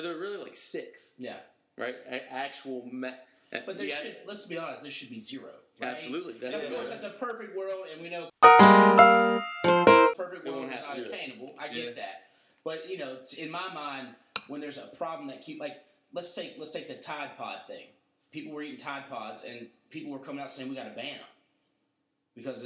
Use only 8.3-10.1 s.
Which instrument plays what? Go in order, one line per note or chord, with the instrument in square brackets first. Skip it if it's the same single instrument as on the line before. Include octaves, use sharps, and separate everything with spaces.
[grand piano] A#4 F#5 D#6
[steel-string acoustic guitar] G3 A#3 [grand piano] G#3
[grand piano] F5 E6
[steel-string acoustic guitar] F3 C5
[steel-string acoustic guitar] E4 C5 [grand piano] A#4